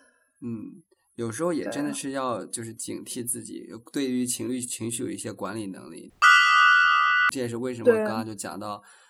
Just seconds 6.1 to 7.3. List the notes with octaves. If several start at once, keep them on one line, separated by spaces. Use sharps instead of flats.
D6 D#6 F6 F#6 B6